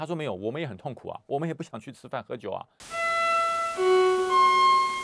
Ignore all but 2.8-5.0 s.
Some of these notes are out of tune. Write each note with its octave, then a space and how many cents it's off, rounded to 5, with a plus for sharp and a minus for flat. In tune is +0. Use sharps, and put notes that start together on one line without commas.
E5 +25
F#4 +5
C6 +35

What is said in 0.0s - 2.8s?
他说没有，我们也很痛苦啊，我们也不想去吃饭喝酒啊，